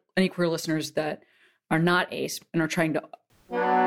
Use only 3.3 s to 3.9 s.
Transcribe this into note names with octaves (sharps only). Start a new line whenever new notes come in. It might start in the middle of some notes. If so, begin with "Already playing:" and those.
F#3 B3 D4